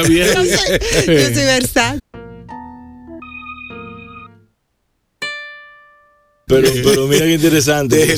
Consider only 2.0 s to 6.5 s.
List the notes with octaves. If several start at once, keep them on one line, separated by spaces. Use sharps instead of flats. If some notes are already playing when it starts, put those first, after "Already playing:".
A#1 G#2 B2 F3 A#3
D#1 E2 B3 A5 A#5
E4
D#6
G#2 F3 A3 A#3
D5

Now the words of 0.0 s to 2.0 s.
vieja. Yo soy versátil.